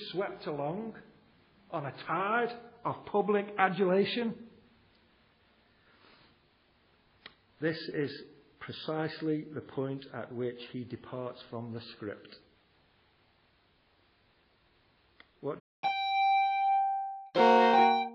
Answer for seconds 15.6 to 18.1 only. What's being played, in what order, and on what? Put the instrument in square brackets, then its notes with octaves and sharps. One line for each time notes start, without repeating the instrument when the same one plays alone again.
[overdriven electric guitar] G5
[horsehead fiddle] A#3 F#4 [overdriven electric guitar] C5
[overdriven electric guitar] G5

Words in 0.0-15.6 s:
swept along on a tide of public adulation? This is precisely the point at which he departs from the script. What